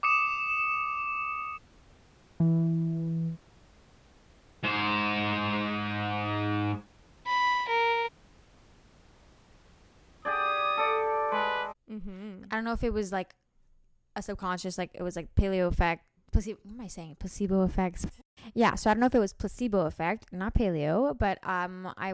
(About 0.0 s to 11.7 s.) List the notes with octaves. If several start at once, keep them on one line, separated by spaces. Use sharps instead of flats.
D6 D#6 C#7 E7
E3
G#2 C5
B5
A#4
G4 G#4 D5 D#6
A4 D5
G#3 B4